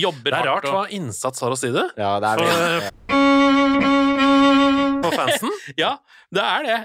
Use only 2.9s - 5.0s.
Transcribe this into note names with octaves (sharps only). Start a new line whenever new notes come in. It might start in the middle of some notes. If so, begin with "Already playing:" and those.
C#4
C#4
C#4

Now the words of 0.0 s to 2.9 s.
jobber Det er rart og- hva innsats har å si det Ja, det er for, det.